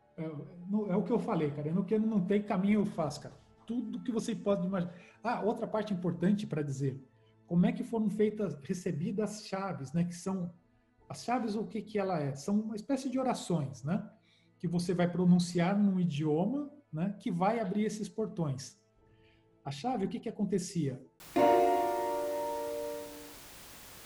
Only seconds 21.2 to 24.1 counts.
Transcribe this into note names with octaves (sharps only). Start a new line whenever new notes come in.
D4 F4 F#4 A#4